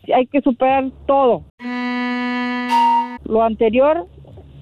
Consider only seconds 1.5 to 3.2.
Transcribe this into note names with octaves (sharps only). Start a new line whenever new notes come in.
B3
A#5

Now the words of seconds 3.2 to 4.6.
Lo anterior